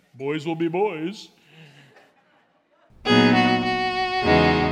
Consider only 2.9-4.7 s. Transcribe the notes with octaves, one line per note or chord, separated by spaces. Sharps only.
A#2 F#3 B3 D#4 G#4
F#4
F#4
E2 C#3 E3 G#3 D#4